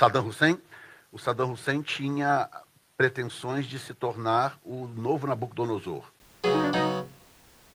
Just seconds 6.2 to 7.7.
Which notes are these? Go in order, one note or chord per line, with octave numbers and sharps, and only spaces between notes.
C#3 F#3 B3 G#4
D#4
D4
C#3 F#3 B3 D#4